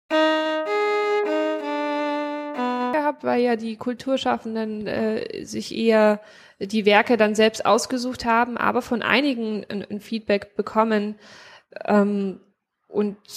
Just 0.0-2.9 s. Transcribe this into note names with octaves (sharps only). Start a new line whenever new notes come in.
D#4
G#4
D#4
D4
B3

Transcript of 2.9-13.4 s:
mhm. gehabt, weil ja die Kulturschaffenden äh, sich eher die Werke dann selbst ausgesucht haben, aber von einigen ein, ein Feedback bekommen, ähm, und